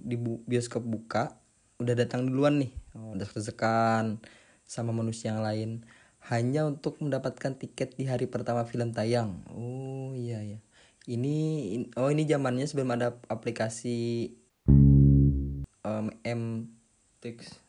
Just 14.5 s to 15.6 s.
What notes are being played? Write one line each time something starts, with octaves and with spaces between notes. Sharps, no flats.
C#2